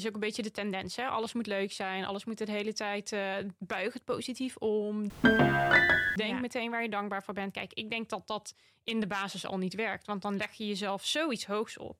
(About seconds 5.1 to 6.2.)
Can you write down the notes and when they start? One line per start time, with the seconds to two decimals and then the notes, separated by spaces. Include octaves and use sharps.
5.24 A3 G6
5.39 C#2
5.71 F#6 A6 B6
5.90 G#6